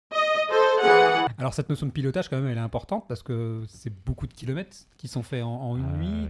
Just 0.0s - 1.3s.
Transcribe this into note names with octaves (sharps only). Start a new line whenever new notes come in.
D#5
A4 C5
E3 G#4 F#5